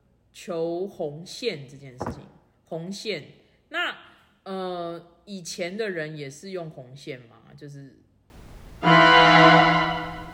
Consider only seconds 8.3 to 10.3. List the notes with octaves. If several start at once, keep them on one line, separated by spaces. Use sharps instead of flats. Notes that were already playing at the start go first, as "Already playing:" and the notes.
E3 D#4 F5 F#5 B5 C6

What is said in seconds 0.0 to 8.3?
求红线这件事情，红线，那呃，以前的人也是用红线吗？就是。